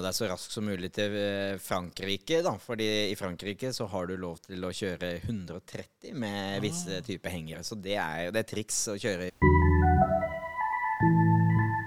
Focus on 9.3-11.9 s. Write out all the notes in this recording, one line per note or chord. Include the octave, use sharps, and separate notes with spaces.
E2 D3 F#3 B5
A5
F#5
E5
B5
A5
B5
A5
A2 E3 A5
A5
B5
A5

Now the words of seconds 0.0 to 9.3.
deg så raskt som mulig til eh, Frankrike. da Fordi i Frankrike så har du lov til å kjøre 130 med visse typer hengere. Så det er det er triks å kjøre